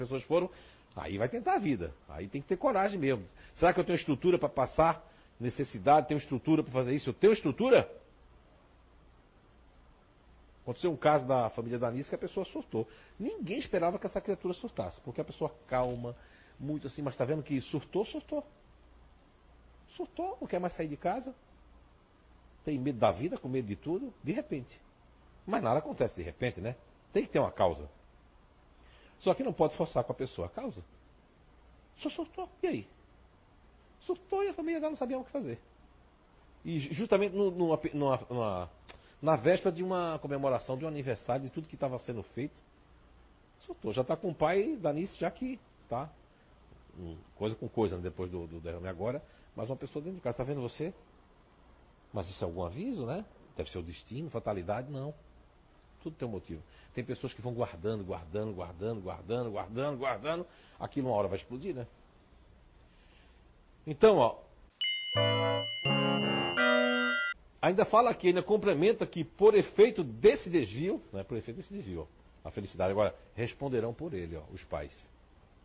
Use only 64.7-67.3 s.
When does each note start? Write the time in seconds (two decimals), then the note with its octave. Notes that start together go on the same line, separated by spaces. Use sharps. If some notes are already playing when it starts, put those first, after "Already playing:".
64.81 C7 F#7
65.15 A2 C#4 B4 D5 E5
65.85 C#3 F3 G#3 C#4 F7
66.19 F2 A#2
66.57 B3 D5 D#5 F6 G6 B6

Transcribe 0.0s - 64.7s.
pessoas foram. Aí vai tentar a vida. Aí tem que ter coragem mesmo. Será que eu tenho estrutura para passar necessidade? Tenho estrutura para fazer isso? Eu tenho estrutura? Aconteceu um caso da família da que a pessoa surtou. Ninguém esperava que essa criatura surtasse, porque a pessoa calma, muito assim, mas está vendo que surtou, surtou. Surtou, não quer mais sair de casa, tem medo da vida, com medo de tudo, de repente. Mas nada acontece de repente, né? Tem que ter uma causa. Só que não pode forçar com a pessoa a causa. Só surtou. E aí? Surtou e a família dela não sabia o que fazer. E justamente numa, numa, numa, na véspera de uma comemoração de um aniversário, de tudo que estava sendo feito, surtou. Já está com o pai da Nice, já que tá. Coisa com coisa, né, depois do, do derrame agora. Mas uma pessoa dentro de casa, está vendo você? Mas isso é algum aviso, né? Deve ser o destino, fatalidade, não. Tudo tem um motivo. Tem pessoas que vão guardando, guardando, guardando, guardando, guardando, guardando. Aquilo uma hora vai explodir, né? Então, ó,